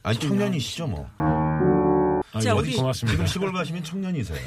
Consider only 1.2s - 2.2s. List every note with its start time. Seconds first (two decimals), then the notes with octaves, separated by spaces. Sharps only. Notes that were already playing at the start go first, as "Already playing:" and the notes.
Already playing: D#2
1.60 D3 F#3